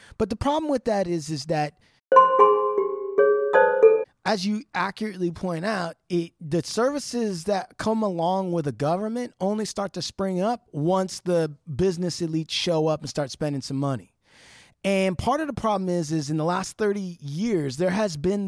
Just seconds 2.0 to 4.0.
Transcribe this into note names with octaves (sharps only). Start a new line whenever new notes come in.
C5 C6
G#4 G#5 C6
G4
G#4 C#5
B4 C5 D5 A5 D#6
A4